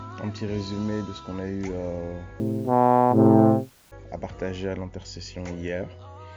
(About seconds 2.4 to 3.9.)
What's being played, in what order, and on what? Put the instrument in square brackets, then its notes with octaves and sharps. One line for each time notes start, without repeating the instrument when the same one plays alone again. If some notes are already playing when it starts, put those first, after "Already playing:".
Already playing: [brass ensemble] A2 C3
B2
A2 C3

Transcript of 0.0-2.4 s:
un petit résumé de ce qu'on a eu euh,